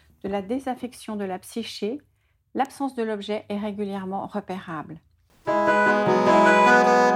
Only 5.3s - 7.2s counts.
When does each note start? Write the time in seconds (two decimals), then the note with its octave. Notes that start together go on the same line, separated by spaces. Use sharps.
5.46 G#3 E4
5.67 G#3 B4
5.86 G#3 B3
6.06 F#3 B3
6.26 G#3 E4
6.46 B4
6.66 B3
6.86 B3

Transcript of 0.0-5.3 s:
de la désaffection de la psyché, l'absence de l'objet est régulièrement repérable.